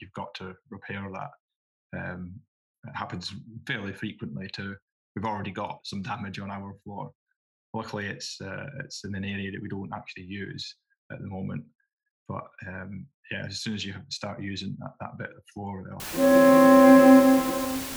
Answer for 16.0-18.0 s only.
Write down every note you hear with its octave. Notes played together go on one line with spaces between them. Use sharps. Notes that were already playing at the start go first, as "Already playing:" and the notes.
C4 C#5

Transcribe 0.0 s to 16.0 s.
have got to repair that. Um, it happens fairly frequently too. We've already got some damage on our floor. Luckily, it's uh, it's in an area that we don't actually use at the moment. But um, yeah, as soon as you start using that, that bit of floor, they'll